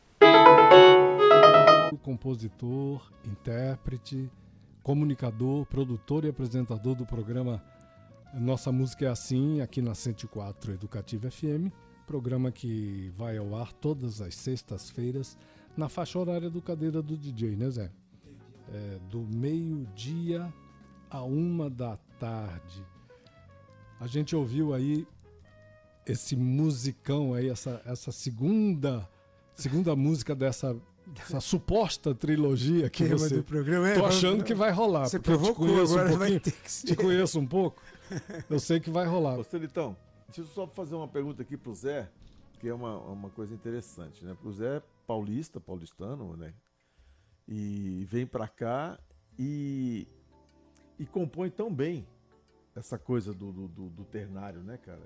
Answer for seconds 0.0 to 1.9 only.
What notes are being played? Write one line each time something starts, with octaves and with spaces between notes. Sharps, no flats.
E4 G#4
A4
B4
A4
F#4 C#5
G#4
E5
D#5
E5
D#5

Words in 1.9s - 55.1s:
o compositor, intérprete, comunicador, produtor e apresentador do programa Nossa Música é Assim, aqui na 104 Educativa FM. Programa que vai ao ar todas as sextas-feiras na faixa horária do Cadeira do DJ, né, Zé? É, do meio-dia a uma da tarde. A gente ouviu aí esse musicão aí, essa, essa segunda segunda música dessa, dessa suposta trilogia que Tema você... do programa é, Tô achando que vai rolar. Você eu te provocou, conheço um agora vai ter que ser. Te conheço um pouco. Eu sei que vai rolar. Ô, Celitão, deixa eu só fazer uma pergunta aqui pro Zé, que é uma, uma coisa interessante, né? Porque o Zé é paulista, paulistano, né? E vem pra cá e, e compõe tão bem essa coisa do, do, do- do ternário, né, cara?